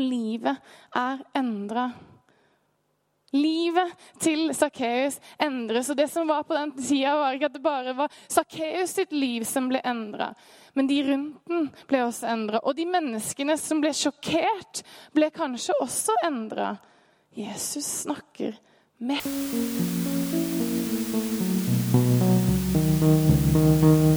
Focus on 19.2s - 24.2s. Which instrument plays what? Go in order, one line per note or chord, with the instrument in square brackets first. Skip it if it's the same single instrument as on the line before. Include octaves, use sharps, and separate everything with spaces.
[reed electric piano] C#4
A#3
F3
C#4
E4
A#3
A3
A3
F#3
B2
B2
F#3
C#2
D#3
D#3
C#2
D#3
D#3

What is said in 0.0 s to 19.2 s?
livet er endra. Livet til Sakkeus endres. Og det som var på den tida, var ikke at det bare var Sakkeus sitt liv som ble endra. Men de rundt den ble også endra. Og de menneskene som ble sjokkert, ble kanskje også endra. Jesus snakker med